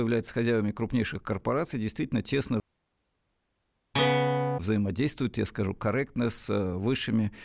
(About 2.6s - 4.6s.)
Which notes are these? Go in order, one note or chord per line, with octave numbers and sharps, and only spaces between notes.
C#3 B3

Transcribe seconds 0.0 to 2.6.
является хозяевами крупнейших корпораций, действительно тесно